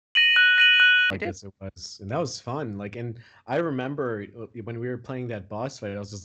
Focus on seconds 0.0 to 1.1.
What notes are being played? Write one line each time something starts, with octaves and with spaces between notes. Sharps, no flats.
A#6 D#7 F#7
F#6
A#6 D#7 F#7
F#6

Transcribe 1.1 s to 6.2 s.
we I did. guess it was, and that was fun. Like, and I remember uh, when we were playing that boss fight, I was just